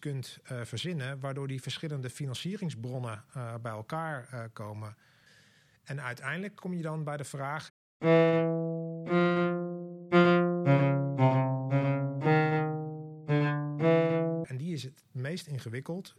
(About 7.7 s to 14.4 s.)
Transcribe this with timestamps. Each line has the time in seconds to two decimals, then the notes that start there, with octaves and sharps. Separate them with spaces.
8.03 E3
9.08 F3
10.12 F3
10.66 C#3
11.18 C3
11.71 C#3
12.22 D#3
13.28 D3
13.80 E3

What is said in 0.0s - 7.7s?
kunt verzinnen waardoor die verschillende financieringsbronnen bij elkaar komen. En uiteindelijk kom je dan bij de vraag,